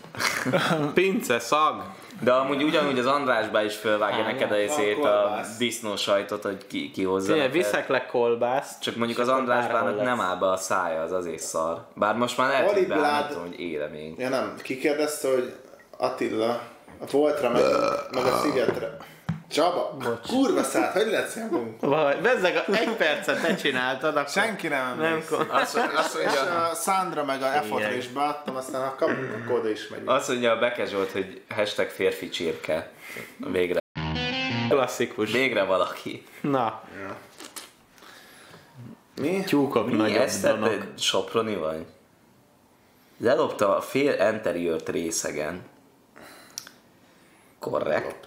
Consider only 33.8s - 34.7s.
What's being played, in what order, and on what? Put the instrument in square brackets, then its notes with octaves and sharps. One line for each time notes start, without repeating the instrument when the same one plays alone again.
[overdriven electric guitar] D#2
B3
C4
A#2